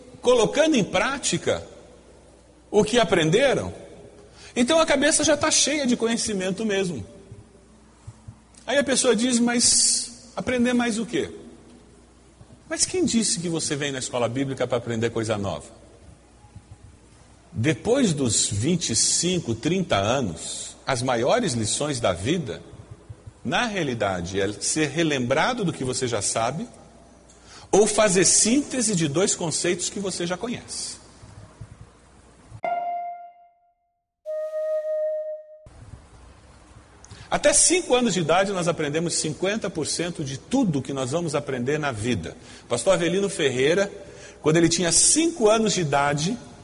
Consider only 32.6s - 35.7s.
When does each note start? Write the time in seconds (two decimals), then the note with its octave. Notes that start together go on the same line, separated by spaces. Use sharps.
32.64 F5
34.27 D#5